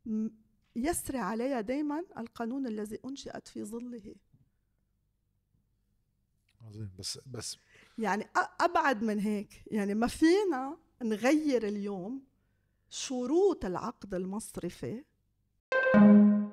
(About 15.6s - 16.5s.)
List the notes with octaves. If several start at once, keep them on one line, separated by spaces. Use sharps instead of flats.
C5
C5
G#3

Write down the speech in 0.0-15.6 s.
يسري عليها دايما القانون الذي أنشئت في ظله. عظيم. بس بس يعني أبعد من هيك. يعني ما فينا نغير اليوم شروط العقد المصرفي